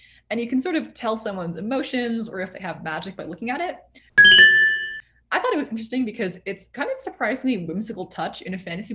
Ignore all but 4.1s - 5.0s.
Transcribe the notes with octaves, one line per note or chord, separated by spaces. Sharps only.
G#6
G7
F#7
A6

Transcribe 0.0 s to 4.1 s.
and you can sort of tell someone's emotions or if they have magic by looking at it.